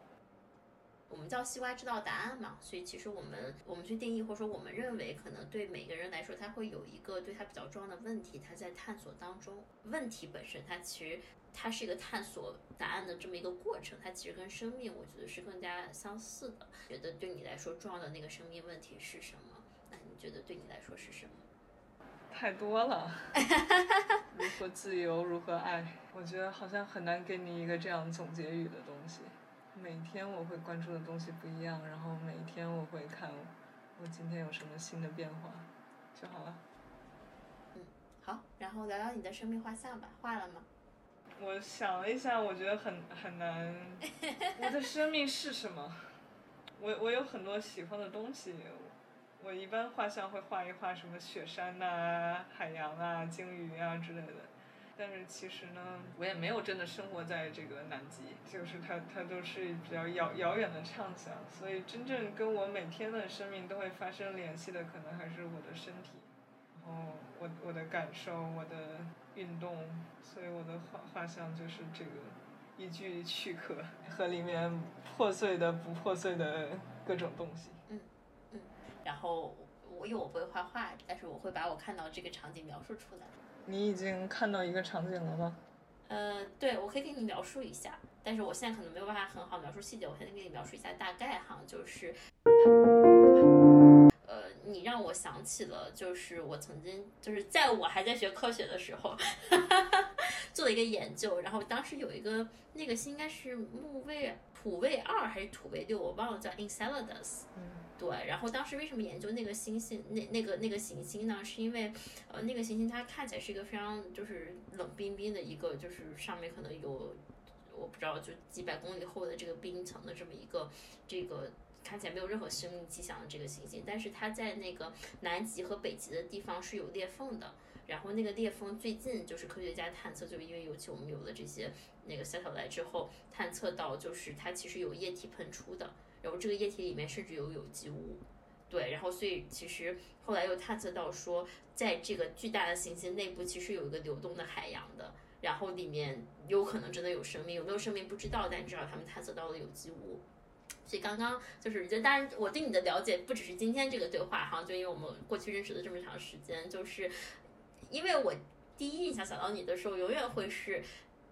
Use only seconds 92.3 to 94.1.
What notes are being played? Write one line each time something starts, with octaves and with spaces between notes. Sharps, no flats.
A#4
A#3
A#3
F4
C4
D3
D3
D3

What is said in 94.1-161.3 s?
呃，你让我想起了，就是我曾经就是在我还在学科学的时候 做了一个研究，然后当时有一个那个星应该是木卫土卫二还是土卫六，我忘了叫 Enceladus。嗯。对，然后当时为什么研究那个星星，那那个那个行星呢？是因为，呃，那个行星它看起来是一个非常就是冷冰冰的一个，就是上面可能有，我不知道就几百公里厚的这个冰层的这么一个，这个看起来没有任何生命迹象的这个行星，但是它在那个南极和北极的地方是有裂缝的。然后那个裂缝最近就是科学家探测，就是因为尤其我们有了这些那个萨特莱之后，探测到就是它其实有液体喷出的。然后这个液体里面甚至有有机物，对，然后所以其实后来又探测到说，在这个巨大的行星内部其实有一个流动的海洋的，然后里面有可能真的有生命，有没有生命不知道，但至少他们探测到了有机物。所以刚刚就是就当然我对你的了解不只是今天这个对话哈，就因为我们过去认识了这么长时间，就是因为我第一印象想到你的时候，永远会是